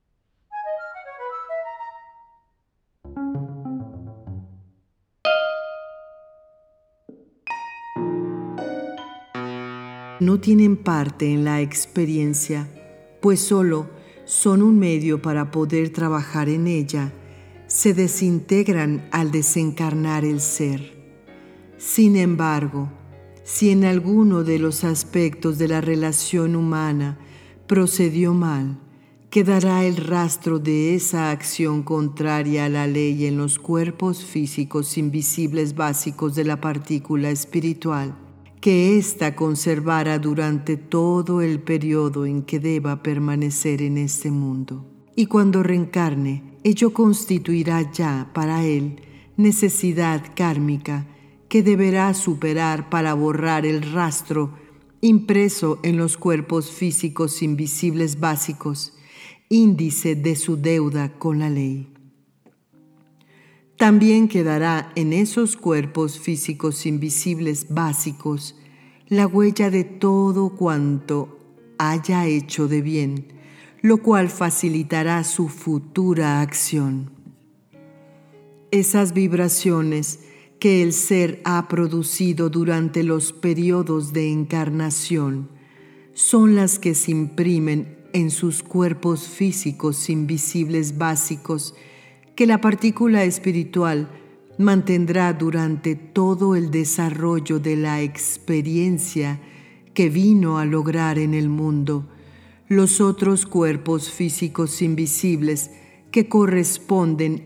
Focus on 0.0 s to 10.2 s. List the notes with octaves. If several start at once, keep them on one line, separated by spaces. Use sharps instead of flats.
G#5
D#5
F6
F#5
C#5
B4
E6
E5
A#5
A#5
C#2
C#4
C#3
C#3
C4
A2
F2
A2
F#2
D#5 F5
A#5 D#7
F2 A#2 D#3
C4 D4 D#4 F#5
B5 G7
B2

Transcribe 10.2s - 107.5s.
no tienen parte en la experiencia, pues solo son un medio para poder trabajar en ella, se desintegran al desencarnar el ser. Sin embargo, si en alguno de los aspectos de la relación humana procedió mal, quedará el rastro de esa acción contraria a la ley en los cuerpos físicos invisibles básicos de la partícula espiritual, que ésta conservará durante todo el periodo en que deba permanecer en este mundo. Y cuando reencarne, ello constituirá ya para él necesidad kármica que deberá superar para borrar el rastro impreso en los cuerpos físicos invisibles básicos índice de su deuda con la ley. También quedará en esos cuerpos físicos invisibles básicos la huella de todo cuanto haya hecho de bien, lo cual facilitará su futura acción. Esas vibraciones que el ser ha producido durante los periodos de encarnación son las que se imprimen en sus cuerpos físicos invisibles básicos que la partícula espiritual mantendrá durante todo el desarrollo de la experiencia que vino a lograr en el mundo. Los otros cuerpos físicos invisibles que corresponden